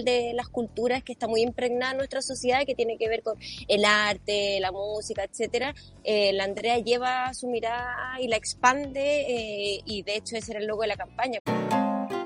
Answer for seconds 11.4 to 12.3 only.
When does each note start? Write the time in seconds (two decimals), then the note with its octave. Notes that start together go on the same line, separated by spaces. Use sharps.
11.46 B2 D#3 F#3 A3 D4 A#4
11.71 G#3 C4 C#5 F5 A5
12.10 F4 G4 G#4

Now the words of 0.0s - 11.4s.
de las culturas que está muy impregnada en nuestra sociedad, que tiene que ver con el arte, la música, etcétera. Eh, la Andrea lleva su mirada y la expande, eh, y de hecho ese era el logo de la campaña,